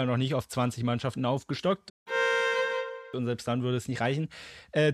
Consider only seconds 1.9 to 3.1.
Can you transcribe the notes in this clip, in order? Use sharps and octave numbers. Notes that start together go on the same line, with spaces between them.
A#4 C5